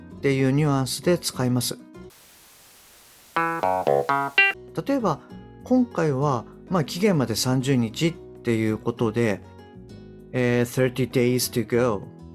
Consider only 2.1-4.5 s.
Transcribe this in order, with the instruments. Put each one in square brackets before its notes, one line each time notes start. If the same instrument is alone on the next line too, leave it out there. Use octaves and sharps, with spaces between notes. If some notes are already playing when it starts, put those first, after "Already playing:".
[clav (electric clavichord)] E3
F#2
C#2
C#3
G4